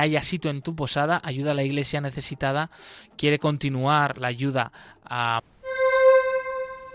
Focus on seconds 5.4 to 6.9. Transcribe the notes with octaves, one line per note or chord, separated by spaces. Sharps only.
C5